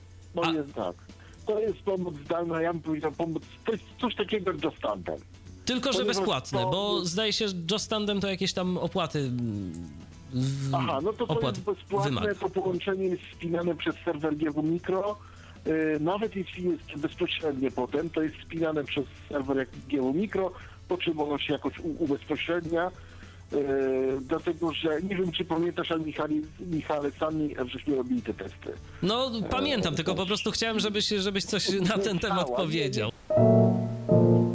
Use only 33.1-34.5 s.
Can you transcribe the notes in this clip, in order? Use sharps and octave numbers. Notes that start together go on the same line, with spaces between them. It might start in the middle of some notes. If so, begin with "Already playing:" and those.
D#5
A#2 F#3 A3 E5
A#2 F3 A3 D#5